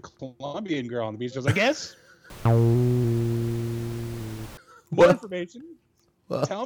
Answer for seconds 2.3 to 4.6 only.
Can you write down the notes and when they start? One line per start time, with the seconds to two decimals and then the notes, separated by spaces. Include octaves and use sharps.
2.45 A#2
2.74 B2
3.04 A#2
4.21 A2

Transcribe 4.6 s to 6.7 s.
more Well- information. well- Tell